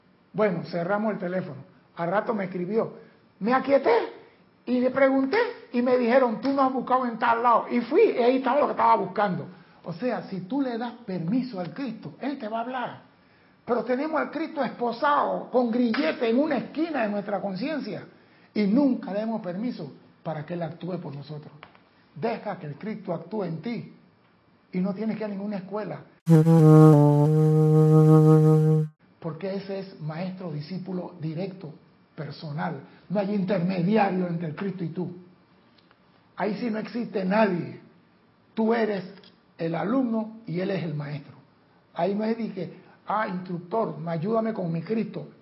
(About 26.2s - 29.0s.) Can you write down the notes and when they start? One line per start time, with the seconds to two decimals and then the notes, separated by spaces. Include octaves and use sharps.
26.27 E3
26.35 D#3
26.44 E3
26.60 D#3
26.93 D3
27.26 D#3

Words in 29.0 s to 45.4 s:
porque ese es maestro discípulo directo, personal. No hay intermediario entre el Cristo y tú. Ahí sí no existe nadie. Tú eres el alumno y él es el maestro. Ahí no es de ah, instructor, ayúdame con mi Cristo.